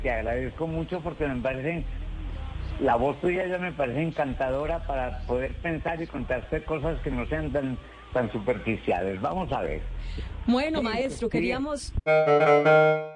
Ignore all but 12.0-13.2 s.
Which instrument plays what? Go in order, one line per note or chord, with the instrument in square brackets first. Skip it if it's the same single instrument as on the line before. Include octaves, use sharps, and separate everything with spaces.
[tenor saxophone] D#3
D3
D#3
D3
D#3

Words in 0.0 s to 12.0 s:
te agradezco mucho porque me parece, la voz tuya ya me parece encantadora para poder pensar y contarte cosas que no sean tan, tan superficiales. Vamos a ver. Bueno, maestro, queríamos,